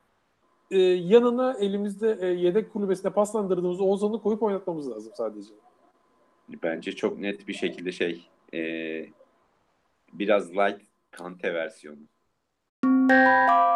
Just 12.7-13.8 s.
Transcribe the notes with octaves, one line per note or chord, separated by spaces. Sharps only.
C4
C5 G5 G6 G#6 A#6
B5
F5 D6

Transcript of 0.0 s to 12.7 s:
Ee, yanına elimizde e, yedek kulübesine paslandırdığımız Ozan'ı koyup oynatmamız lazım sadece. Bence çok net bir şekilde şey e, biraz light Kante versiyonu.